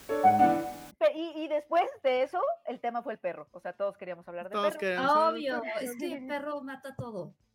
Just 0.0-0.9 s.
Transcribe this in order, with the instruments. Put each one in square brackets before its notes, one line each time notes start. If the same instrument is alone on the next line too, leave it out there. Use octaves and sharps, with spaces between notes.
[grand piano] D4 A4 C#5
[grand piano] G#2 [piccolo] F#5
[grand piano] E3 B3 D4 [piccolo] F#5